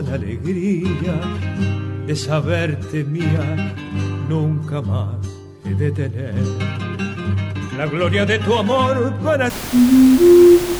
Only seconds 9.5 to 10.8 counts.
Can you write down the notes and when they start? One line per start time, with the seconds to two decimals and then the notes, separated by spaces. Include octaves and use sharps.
9.72 B3
9.88 C4
10.19 F4